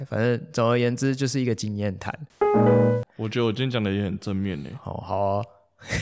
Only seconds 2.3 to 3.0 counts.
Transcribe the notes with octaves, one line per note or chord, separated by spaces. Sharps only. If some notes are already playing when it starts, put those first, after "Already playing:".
G#4
A#2 G#3 D#4
B4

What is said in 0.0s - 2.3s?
反正总而言之就是一个经验谈。